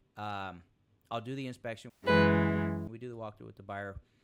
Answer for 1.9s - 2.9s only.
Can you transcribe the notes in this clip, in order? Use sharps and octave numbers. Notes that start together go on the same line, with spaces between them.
F#2 E3 G#3 B4